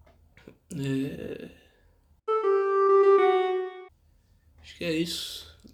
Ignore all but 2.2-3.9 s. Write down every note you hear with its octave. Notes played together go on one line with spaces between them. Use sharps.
A4
G4
G4
G4
F#4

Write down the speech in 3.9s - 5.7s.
Acho que é isso.